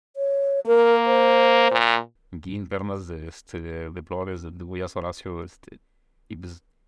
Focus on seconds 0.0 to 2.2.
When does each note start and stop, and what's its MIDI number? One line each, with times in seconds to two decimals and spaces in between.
0.16 0.60 73
0.67 1.67 58
0.67 0.96 70
1.06 1.75 72
1.71 1.97 46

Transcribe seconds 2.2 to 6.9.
aquí internas de, este, de, Flores, de, Huellas Horacio, este, y pues